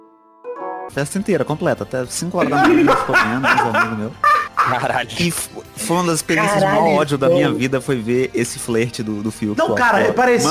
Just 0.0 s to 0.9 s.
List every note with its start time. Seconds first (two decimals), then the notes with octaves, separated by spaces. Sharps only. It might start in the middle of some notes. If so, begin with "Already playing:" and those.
Already playing: A3 E4
0.44 B4
0.56 F#3 C#4 E4 C#5